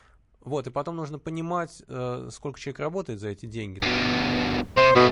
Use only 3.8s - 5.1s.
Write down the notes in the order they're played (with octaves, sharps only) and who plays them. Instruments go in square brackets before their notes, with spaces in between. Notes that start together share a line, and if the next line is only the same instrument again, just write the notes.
[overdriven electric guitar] G2 B2
[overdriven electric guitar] C3 [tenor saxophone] C5
[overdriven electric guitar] G#2 A3 [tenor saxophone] B2